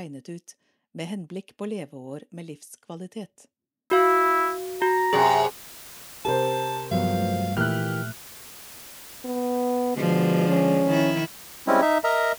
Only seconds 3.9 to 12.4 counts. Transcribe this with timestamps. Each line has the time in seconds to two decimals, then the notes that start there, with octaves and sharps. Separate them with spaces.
3.91 E4 F#4 F5
4.82 F#4 A#5
5.13 F#2 C3 G#4
6.25 C3 G4 A4 A#4 C5 A5
6.92 G2 F3 F#3 B3 F5
7.19 A3
7.57 A#2 E3 A3 A#3 G4 E5 F6 F#6
9.25 B3
9.96 B2 D3 F3 G#3
10.49 C#4
10.87 D#3 E4
11.67 G3 G#3 C4 C#4 E4
11.82 D#4 E5
12.04 A#4 D#5 E5 A#5